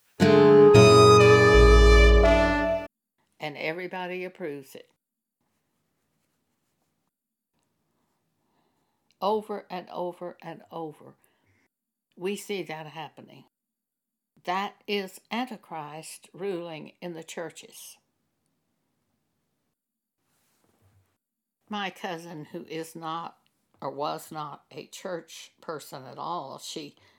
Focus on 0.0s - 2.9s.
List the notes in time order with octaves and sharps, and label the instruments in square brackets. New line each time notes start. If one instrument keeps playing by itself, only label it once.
[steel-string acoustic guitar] D3 G#3 A3 [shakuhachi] G#4
[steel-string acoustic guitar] F#2 E4 [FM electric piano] A#2 [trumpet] D#6
[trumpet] D5
[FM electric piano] A1
[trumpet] D4 [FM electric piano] E5